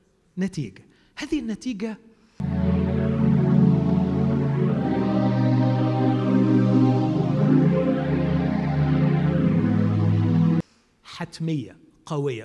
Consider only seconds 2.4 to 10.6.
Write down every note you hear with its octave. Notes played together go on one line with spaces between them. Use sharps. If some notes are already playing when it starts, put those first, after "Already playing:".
Already playing: E2 C#3 F#3 A3
B2 G3 C4 D#4 G4
D#2 D3 F3 G#3 C4
G#2 E3 G#3 B3